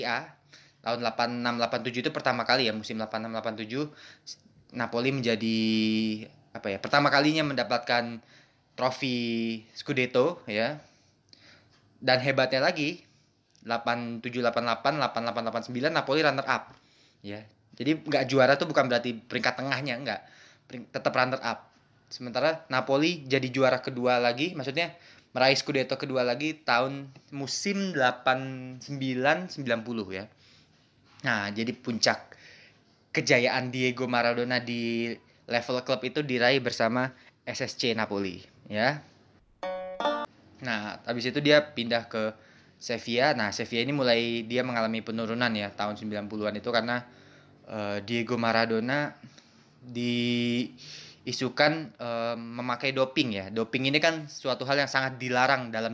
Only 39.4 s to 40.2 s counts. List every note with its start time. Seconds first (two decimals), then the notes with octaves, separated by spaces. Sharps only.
39.63 F#3
40.00 A#3 D4